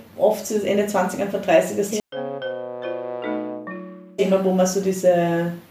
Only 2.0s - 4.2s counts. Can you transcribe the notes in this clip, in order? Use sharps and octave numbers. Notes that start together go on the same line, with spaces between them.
C#3 B3 C5
B2 C5
F4 C5 D5
A3 D#4 A4
F#3 F4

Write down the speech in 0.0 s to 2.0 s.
oft so das Ende 20, Anfang 30 das ja.